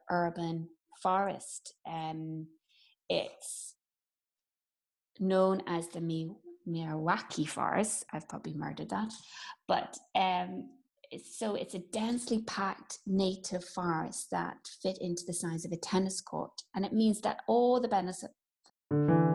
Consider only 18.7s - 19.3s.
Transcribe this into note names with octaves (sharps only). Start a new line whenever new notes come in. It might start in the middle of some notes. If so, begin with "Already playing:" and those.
D3
E3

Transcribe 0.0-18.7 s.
urban forest. Um, it's known as the Mi- forest. I've probably murdered that. But um, so it's a densely packed native forest that fit into the size of a tennis court. And it means that all the benefits